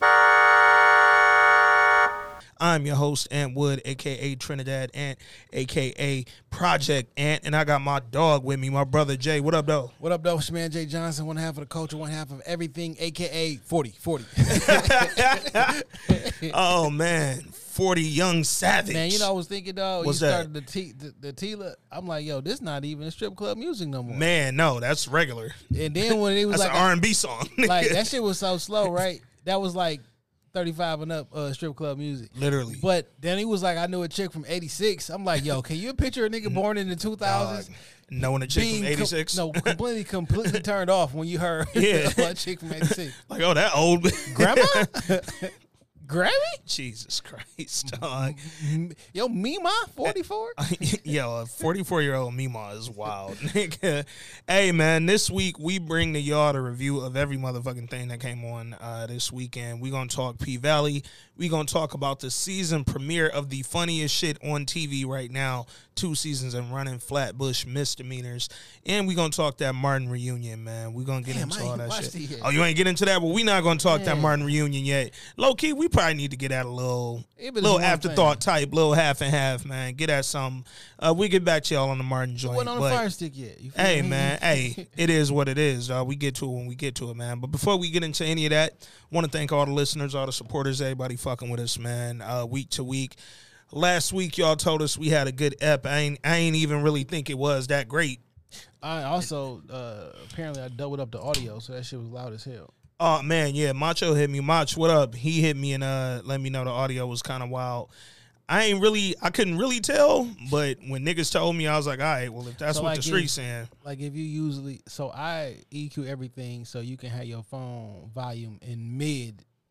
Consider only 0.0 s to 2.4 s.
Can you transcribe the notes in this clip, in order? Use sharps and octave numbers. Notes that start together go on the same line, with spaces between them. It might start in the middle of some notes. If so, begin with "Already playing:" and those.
G#4 A#4 D5 F#5 C#6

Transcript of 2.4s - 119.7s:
I'm your host, Ant Wood, aka Trinidad Ant, aka Project Ant, and I got my dog with me, my brother Jay. What up, though? What up, though? It's man Jay Johnson, one half of the culture, one half of everything, aka 40. 40. Oh man, 40 Young Savage. man, you know, I was thinking, though, What's you that? started the T, the, the Tila. I'm like, yo, this not even a strip club music no more. man, no, that's regular. And then when it was That's like, an R&B song. like that shit was so slow, right? That was like 35 and up uh, strip club music. Literally. But then he was like, I knew a chick from 86. I'm like, yo, can you picture a nigga born in the 2000s? Dog, knowing a chick from com- 86. no, completely, completely turned off when you heard Yeah. a chick from 86. Like, oh, that old Grandma? Grammy? Jesus Christ, dog. Yo, Mima, 44? Yo, a 44 year old Mima is wild. nigga. hey, man, this week we bring to y'all the review of every motherfucking thing that came on uh, this weekend. we going to talk P Valley. we going to talk about the season premiere of the funniest shit on TV right now. Two seasons and running Flatbush misdemeanors. And we going to talk that Martin reunion, man. we going to get Damn, into all that shit. it. Oh, you ain't get into that? Well, we not going to talk that Martin reunion yet. Low key, we probably need to get at a little, little afterthought type, little half and half, man. Get at some. Uh, we get back to y'all on the Martin joint. Wasn't on the fire stick yet. Hey me? man, hey, it is what it is. Uh, we get to it when we get to it, man. But before we get into any of that, want to thank all the listeners, all the supporters, everybody fucking with us, man. Uh, week to week. Last week, y'all told us we had a good ep. I ain't, I ain't even really think it was that great. I also, uh, apparently, I doubled up the audio, so that shit was loud as hell. Oh man, yeah, Macho hit me. Mach, what up? He hit me and uh let me know the audio was kind of wild. I ain't really, I couldn't really tell, but when niggas told me, I was like, all right, well, if that's So, what like, the streets saying, Like if you usually, so I EQ everything so you can have your phone volume in mid